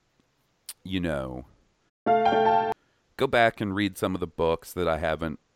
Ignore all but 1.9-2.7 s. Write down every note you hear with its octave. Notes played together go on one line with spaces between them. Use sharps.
A3 F5
G5
A3
A5